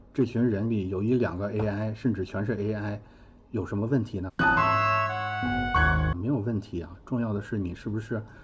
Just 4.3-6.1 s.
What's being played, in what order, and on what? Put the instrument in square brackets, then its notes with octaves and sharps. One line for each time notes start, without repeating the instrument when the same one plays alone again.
[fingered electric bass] G#1 E3 C4 [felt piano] A5 D#6 F#6
[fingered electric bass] G#2 [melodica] C#5 E5 E6 [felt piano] C6
[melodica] F#5
[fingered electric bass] F#1 B3
[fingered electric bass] G#1 D#2 [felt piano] C#6 F#6 G#6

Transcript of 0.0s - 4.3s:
这群人里有一两个 AI，甚至全是 AI，有什么问题呢？